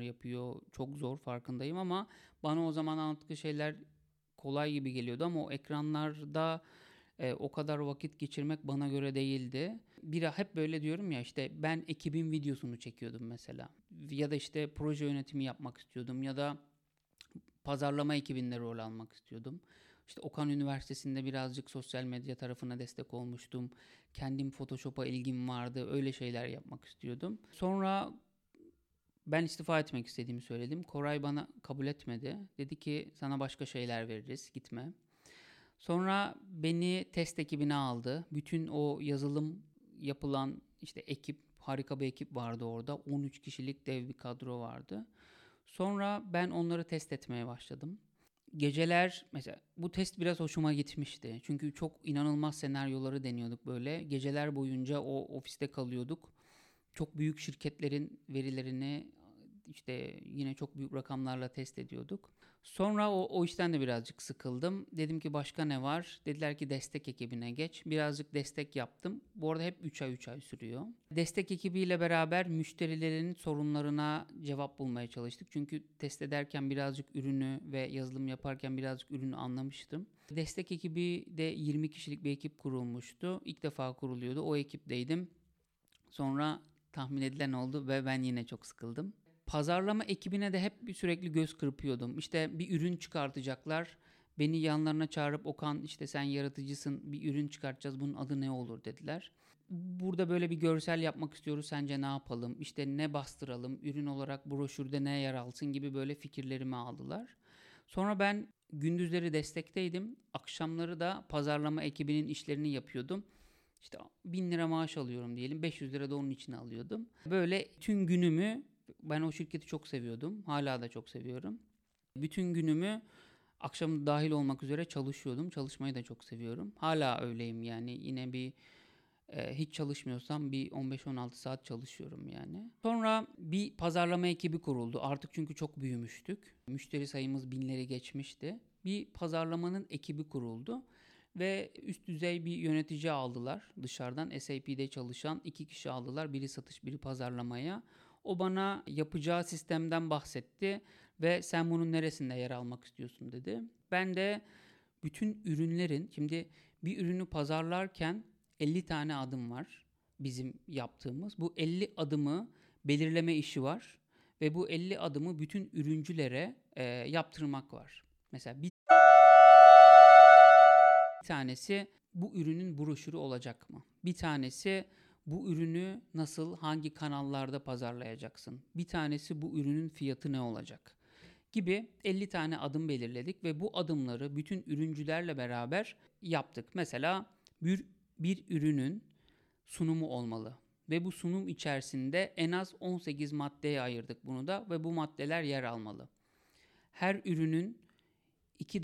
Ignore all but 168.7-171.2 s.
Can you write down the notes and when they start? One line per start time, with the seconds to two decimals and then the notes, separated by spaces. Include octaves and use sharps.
168.89 D5 E5 F#5